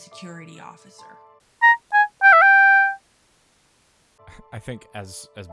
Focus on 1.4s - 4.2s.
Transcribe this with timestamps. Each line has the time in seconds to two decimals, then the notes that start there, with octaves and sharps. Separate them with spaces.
1.62 A#5
1.93 G#5
2.23 G5
2.33 E5
2.42 G5